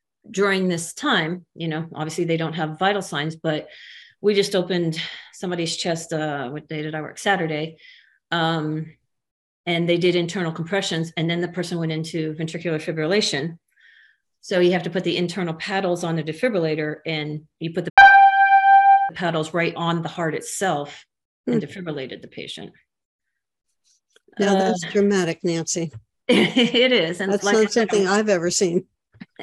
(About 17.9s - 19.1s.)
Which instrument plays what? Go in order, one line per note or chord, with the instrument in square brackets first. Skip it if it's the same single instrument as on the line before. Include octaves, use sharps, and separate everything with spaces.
[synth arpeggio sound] G5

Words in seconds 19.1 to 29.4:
paddles right on the heart itself and hmm. defibrillated the patient. Now that's uh, dramatic, Nancy. it is. And that's like not something I've ever seen.